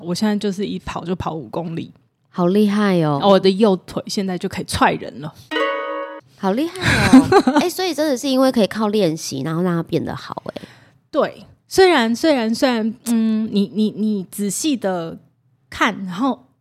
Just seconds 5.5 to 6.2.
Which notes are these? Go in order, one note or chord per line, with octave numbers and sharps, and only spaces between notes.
D#4 B4 C#5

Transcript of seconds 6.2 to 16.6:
好厉害哦！哎、欸，所以真的是因为可以靠练习，然后让它变得好、欸。哎，对，虽然虽然虽然，嗯，你你你仔细的看，然后。